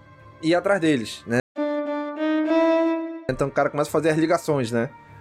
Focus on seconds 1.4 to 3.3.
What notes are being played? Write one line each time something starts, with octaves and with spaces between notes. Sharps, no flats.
D4
D4
D#4
E4